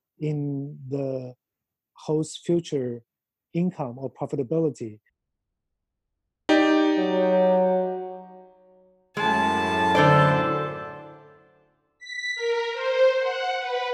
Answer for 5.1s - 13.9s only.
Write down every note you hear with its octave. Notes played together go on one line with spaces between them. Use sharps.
D#4 G4 D5
F#3
F#2 A2 G#3 A5
D3 C5 D5
B6
A#4
C5
F#5
B4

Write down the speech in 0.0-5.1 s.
in the host future income or profitability.